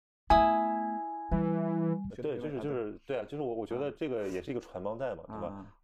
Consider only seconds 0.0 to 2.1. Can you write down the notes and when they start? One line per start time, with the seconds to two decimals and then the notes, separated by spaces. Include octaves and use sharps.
0.30 A3 B3 E4 G#5 D#6
1.31 E3 G3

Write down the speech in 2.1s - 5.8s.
对，就是就是对啊，就是我我觉得这个也是一个传帮带嘛，对吧啊？